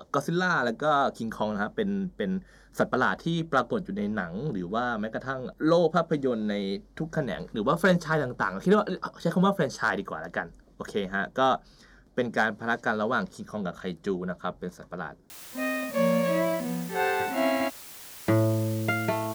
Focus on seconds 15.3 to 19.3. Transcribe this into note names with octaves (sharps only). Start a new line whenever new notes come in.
C4 D#5
F3 A#3 C#5 D5
E4
F3 B3
G4 A4 C5 F#5 A5
C4 C#4 E4 E5 F5
A2
F5
A3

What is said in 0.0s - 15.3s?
ก็ซิลล่าแล้วก็คิงคองนะครับเป็นเป็นสัตว์ประหลาดที่ปรากฏอยู่ในหนัง หรือว่าแม้กระทั่งโลกภาพยนตร์ในทุกแขนง หรือว่าแฟรนไชส์ต่างๆคิดว่าใช้คำว่าแฟรนไชส์ดีกว่าแล้วกันโอเคฮะ ก็เป็นการพลักกันระหว่างคิงคองกับไคจูนะครับเป็นสัตว์ประหลาด